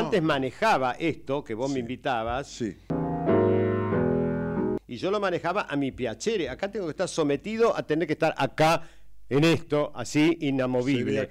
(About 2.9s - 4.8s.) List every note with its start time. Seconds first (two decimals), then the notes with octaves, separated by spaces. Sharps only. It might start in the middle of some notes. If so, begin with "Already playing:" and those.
Already playing: D#2 C#3 E3 B3 D#4
3.26 G#2 F#3 A#3 E4
3.92 E2 B2 G#3 B3
4.56 B2 G#3 D#4